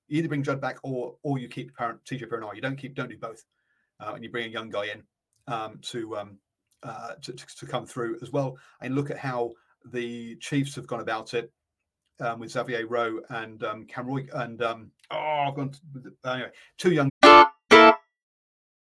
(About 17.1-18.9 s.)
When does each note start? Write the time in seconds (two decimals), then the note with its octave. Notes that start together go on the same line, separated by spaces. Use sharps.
17.23 D4 F4 A4
17.71 A#3 E4 A4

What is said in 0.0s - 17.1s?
you either bring Judd back or or you keep parent, TJ Perenara. You don't keep, don't do both, uh, and you bring a young guy in um, to, um, uh, to to to come through as well. And look at how the Chiefs have gone about it um, with Xavier Roe and um, and um, oh, I've gone to, anyway, two young